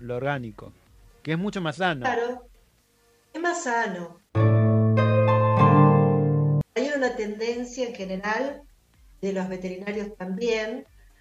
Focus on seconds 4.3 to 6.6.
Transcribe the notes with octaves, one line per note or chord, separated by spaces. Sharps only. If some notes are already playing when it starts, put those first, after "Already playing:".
A2 A3 D5
C5 D#5
A5 C6
D3 G3 A#3 A5 C6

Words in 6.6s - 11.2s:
Hay una tendencia en general de los veterinarios también